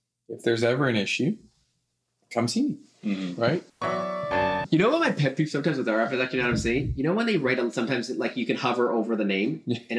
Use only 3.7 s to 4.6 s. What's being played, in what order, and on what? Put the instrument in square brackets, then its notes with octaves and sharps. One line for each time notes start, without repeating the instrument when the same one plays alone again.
[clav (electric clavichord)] E3 F#3 B3 [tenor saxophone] D5 [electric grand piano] E5 C#6
[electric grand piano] G1 [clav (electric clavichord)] F#2 D4 G#5 [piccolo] A5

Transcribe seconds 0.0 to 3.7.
if there's ever an issue, come see me. Mhm. Right?